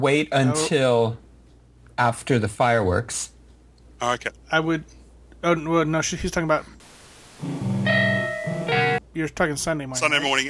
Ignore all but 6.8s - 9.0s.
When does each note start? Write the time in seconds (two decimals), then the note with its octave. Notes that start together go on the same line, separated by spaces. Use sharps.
7.42 D3 F3 C#4
7.61 A2 C3 G3
7.86 D#5 E5
8.46 D#3 F3 F#3
8.68 B2 D3 A#4 F#5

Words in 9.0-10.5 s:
You're talking Sunday morning. Sunday right? morning,